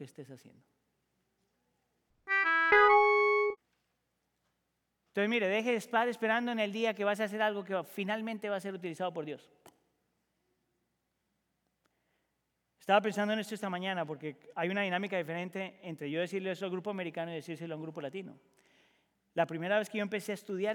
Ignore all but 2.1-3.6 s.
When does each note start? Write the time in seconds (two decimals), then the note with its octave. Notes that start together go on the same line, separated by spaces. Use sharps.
2.29 G4
2.45 E4
2.72 G#4 B4
2.89 C#6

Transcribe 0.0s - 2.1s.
estés haciendo.